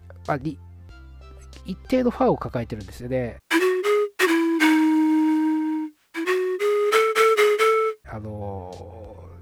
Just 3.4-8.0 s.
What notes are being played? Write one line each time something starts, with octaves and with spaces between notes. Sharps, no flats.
E4
F#4
G#4
F#4
E4
D#4
E4
F#4
G#4
A4
A4
G#4
A4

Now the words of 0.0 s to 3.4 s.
まあ、一定のファンを抱えてるんですよね。